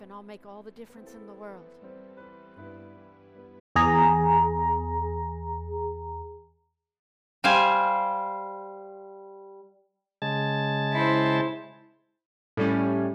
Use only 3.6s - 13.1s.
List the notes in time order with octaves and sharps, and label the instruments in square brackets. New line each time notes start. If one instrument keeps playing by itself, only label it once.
[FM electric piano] E2 G#4 A#5
[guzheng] G3 C5 F5 G#5
[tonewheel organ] C#3 G#3 A5
[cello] E4 C5
[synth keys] A2 G3 C#4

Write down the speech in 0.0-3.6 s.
and I'll make all the difference in the world.